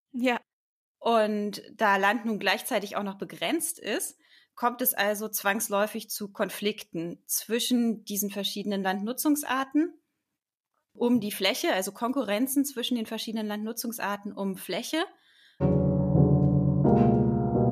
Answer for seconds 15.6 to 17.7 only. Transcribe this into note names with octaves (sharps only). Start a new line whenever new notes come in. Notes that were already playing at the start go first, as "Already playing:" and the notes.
Already playing: F#1 E2 D3 F#3 C#4
F#1 E2 D3 F#3 C#4
C#2 B2 G3 A#3
B2 G3 A#3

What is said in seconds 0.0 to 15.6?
Ja. Und da Land nun gleichzeitig auch noch begrenzt ist, kommt es also zwangsläufig zu Konflikten zwischen diesen verschiedenen Landnutzungsarten um die Fläche, also Konkurrenzen zwischen den verschiedenen Landnutzungsarten um Fläche